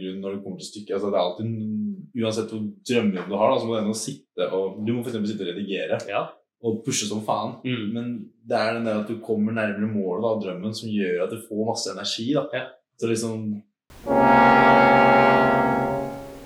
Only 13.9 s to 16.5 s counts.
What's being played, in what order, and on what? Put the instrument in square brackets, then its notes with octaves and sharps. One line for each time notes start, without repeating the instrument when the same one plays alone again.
[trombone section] C#2 C3 A#3 C#4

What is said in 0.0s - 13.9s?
grunn når det kommer til stykket altså det er alltid, Uansett hvor drømmejobb du har, da, så må du ennå sitte og Du må eksempel sitte og redigere Ja. og pushe som faen. Mm. Men det er den der at du kommer nærmere målet da, av drømmen som gjør at du får masse energi. da. Ja. Til å liksom